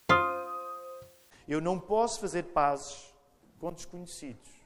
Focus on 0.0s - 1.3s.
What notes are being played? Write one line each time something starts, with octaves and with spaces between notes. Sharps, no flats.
F4 C5 D#6